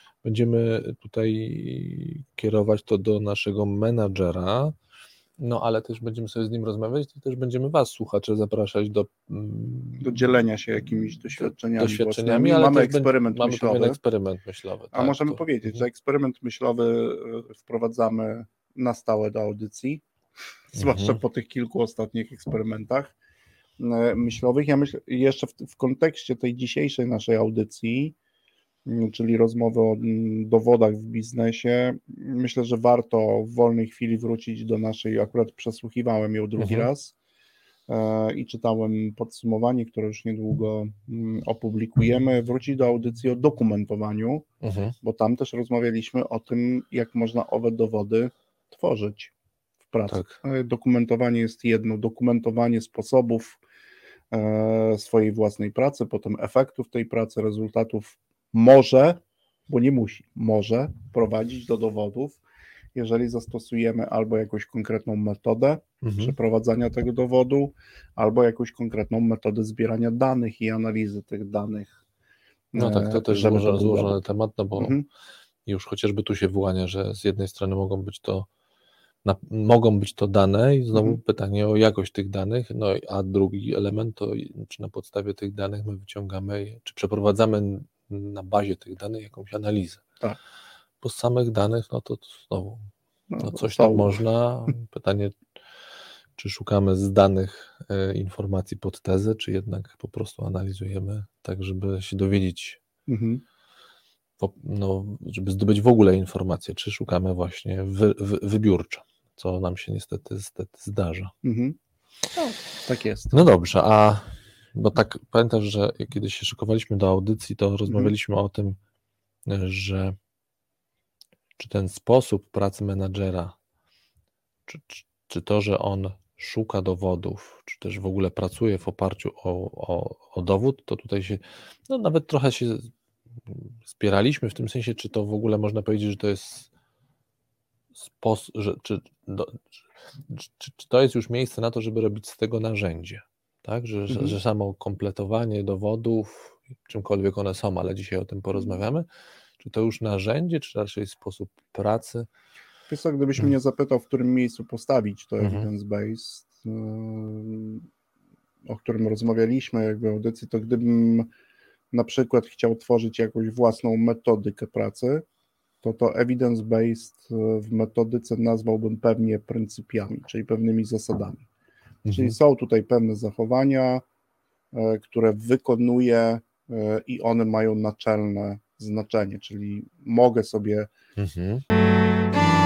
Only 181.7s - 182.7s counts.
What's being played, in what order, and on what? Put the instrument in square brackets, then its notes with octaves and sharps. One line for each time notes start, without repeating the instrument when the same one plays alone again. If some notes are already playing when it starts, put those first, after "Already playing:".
Already playing: [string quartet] G2 F#3 A3
F#2 E3 D4 D5